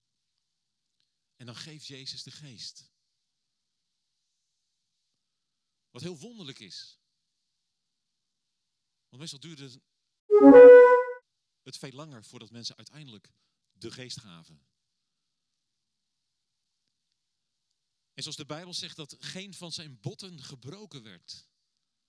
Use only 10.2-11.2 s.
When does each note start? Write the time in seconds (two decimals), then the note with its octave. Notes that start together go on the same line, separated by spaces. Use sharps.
10.31 G#4
10.42 C#4
10.52 B4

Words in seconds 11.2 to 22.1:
het veel langer voordat mensen uiteindelijk de geest gaven. En zoals de Bijbel zegt dat geen van zijn botten gebroken werd,